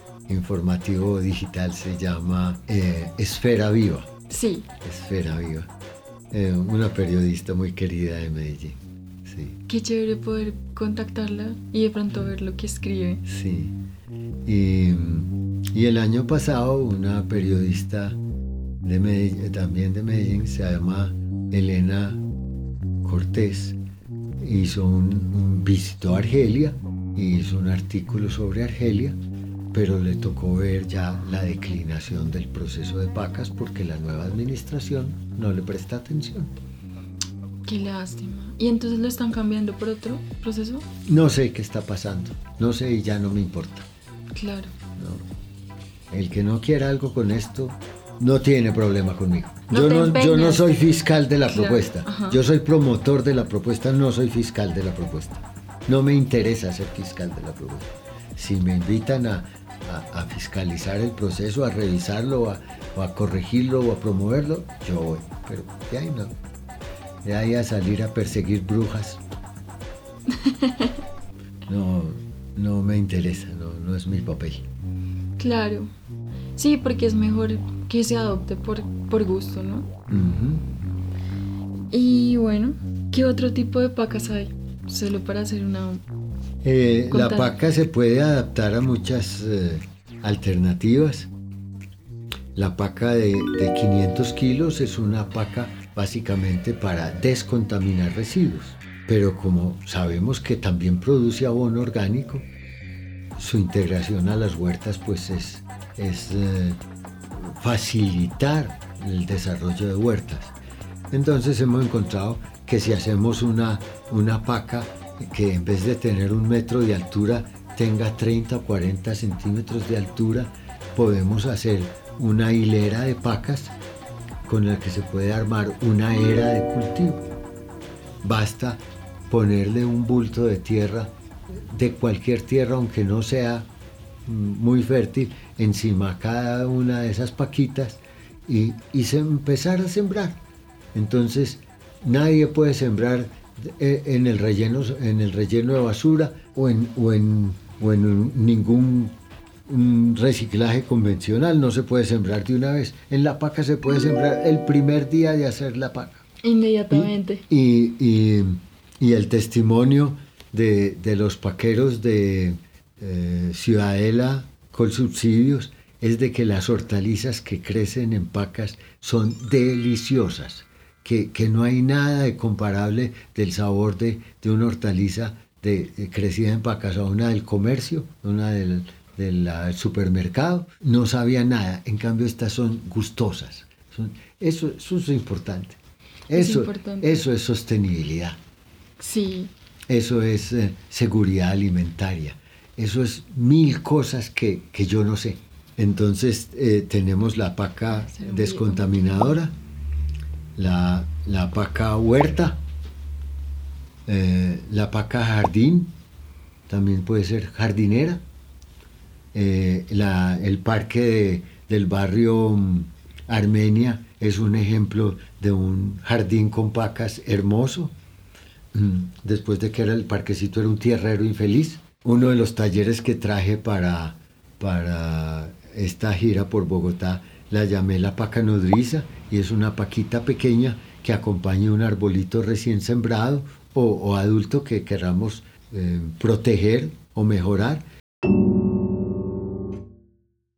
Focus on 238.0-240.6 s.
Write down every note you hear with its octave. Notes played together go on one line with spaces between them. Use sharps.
C#2 G2 A#2 F#3 E7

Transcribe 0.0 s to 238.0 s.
informativo digital se llama Esfera Viva. Sí. Esfera Viva. Eh, una periodista muy querida de Medellín. Sí. Qué chévere poder contactarla y de pronto ver lo que escribe. Sí. Y, y el año pasado una periodista de Medellín, también de Medellín, se llama Elena Cortés, hizo un, un visitó a Argelia y hizo un artículo sobre Argelia pero le tocó ver ya la declinación del proceso de vacas porque la nueva administración no le presta atención. Qué lástima. ¿Y entonces lo están cambiando por otro proceso? No sé qué está pasando, no sé y ya no me importa. Claro. El que no quiera algo con esto no tiene problema conmigo. yo, no, yo, no, soy fiscal de la propuesta, yo soy promotor de la propuesta, no soy fiscal de la propuesta. No me interesa ser fiscal de la propuesta. Si me invitan a, a, fiscalizar el proceso, a revisarlo, o a corregirlo o a promoverlo, yo voy. Pero ahí no. De ahí a salir a perseguir brujas. No, no me interesa, no, no es mi papel. Claro. Sí, porque es mejor que se adopte por, por gusto, ¿no? Y bueno, ¿qué otro tipo de pacas hay? Solo para hacer una eh, la paca se puede adaptar a muchas eh, alternativas. La paca de, 500 kilos es una paca básicamente para descontaminar residuos, pero como sabemos que también produce abono orgánico, su integración a las huertas pues es, es eh, facilitar el desarrollo de huertas. Entonces hemos encontrado que si hacemos una, una paca que en vez de tener un metro de altura tenga 30 o 40 centímetros de altura, podemos hacer una hilera de pacas con la que se puede armar una era de cultivo. Basta ponerle un bulto de tierra, de cualquier tierra, aunque no sea muy fértil, encima cada una de esas paquitas y, y empezar a sembrar. Entonces, nadie puede sembrar eh, en el relleno, en el relleno de basura o en, o en, ningún reciclaje convencional, no se puede sembrar de una vez. En la paca se puede sembrar el primer día de hacer la paca. Inmediatamente. Y, el testimonio de, los paqueros de eh, Ciudadela con subsidios es de que las hortalizas que crecen en pacas son deliciosas que, no hay nada de comparable del sabor de, una hortaliza de, crecida en pacas a una del comercio, una del, supermercado. No sabía nada, en cambio estas son gustosas. eso, es importante. Eso es, eso es sostenibilidad. Sí. Eso es eh, seguridad alimentaria. Eso es mil cosas que, yo no sé. Entonces eh, tenemos la paca descontaminadora la, la paca huerta, eh, la paca jardín, también puede ser jardinera, eh, el parque del barrio mm, Armenia es un ejemplo de un jardín con pacas hermoso, mm, después de que era el parquecito era un tierrero infeliz. Uno de los talleres que traje para, para esta gira por Bogotá la llamé la paca nodriza y es una paquita pequeña que acompaña un arbolito recién sembrado o, adulto que queramos eh, proteger o mejorar,